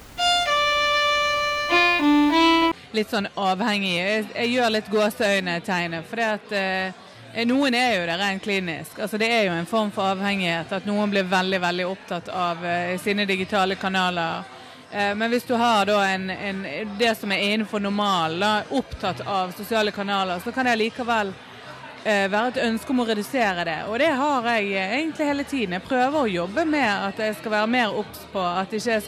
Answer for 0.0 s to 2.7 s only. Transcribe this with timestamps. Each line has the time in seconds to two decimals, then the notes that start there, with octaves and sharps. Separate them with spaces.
0.19 F5
0.49 D5
1.70 F4
2.01 D4
2.31 E4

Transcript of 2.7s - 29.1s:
litt sånn avhengig. Jeg, jeg gjør litt gåseøynetegnet. For at eh, Eh, noen er jo det rent klinisk. Altså Det er jo en form for avhengighet. At noen blir veldig veldig opptatt av uh, sine digitale kanaler. Uh, men hvis du har en, en, det som er innenfor normalen, opptatt av sosiale kanaler, så kan det likevel uh, være et ønske om å redusere det. Og det har jeg egentlig hele tiden. Jeg prøver å jobbe med at jeg skal være mer obs på at ikke jeg